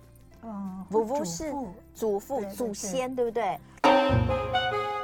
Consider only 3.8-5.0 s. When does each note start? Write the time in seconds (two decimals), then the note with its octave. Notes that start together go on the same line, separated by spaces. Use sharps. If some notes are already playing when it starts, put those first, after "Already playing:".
3.84 C4 D#4 C#5 A5 A#5
4.09 C2 F#2 A#2
4.29 G#4 C5
4.53 F#5
4.71 G#4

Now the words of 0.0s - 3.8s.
嗯，vuvu 是 祖父祖先，对不对？